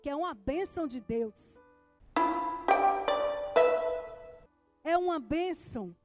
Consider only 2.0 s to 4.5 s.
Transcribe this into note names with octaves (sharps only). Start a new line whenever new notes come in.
E4 F4
G4 G5
D5
B4 E5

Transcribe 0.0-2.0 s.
que é uma bênção de Deus.